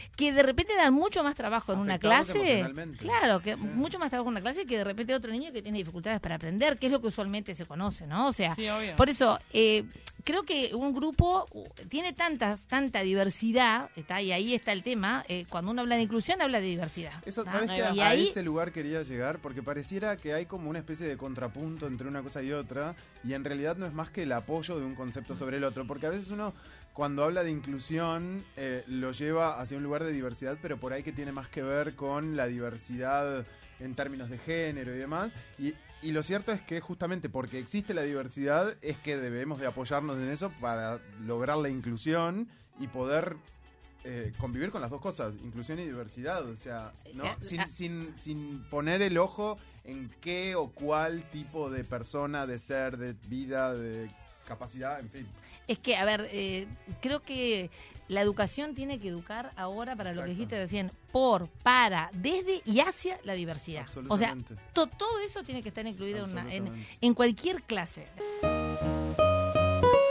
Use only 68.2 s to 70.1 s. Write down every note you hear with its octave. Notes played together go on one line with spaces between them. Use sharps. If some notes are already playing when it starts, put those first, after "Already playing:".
Already playing: G#4
D#2 D#3 D#5
D#2 D#3
F#2 C#3 D#5
F#2 C#3 D#5
B4
C#5